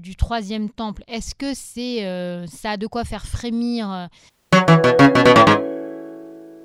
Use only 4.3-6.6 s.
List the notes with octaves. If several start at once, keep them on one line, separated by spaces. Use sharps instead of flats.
F#3
E3
B2
C#3
B2
B2
A2
G#2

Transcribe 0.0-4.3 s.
troisième temple, est-ce que c'est euh, ça a de quoi faire frémir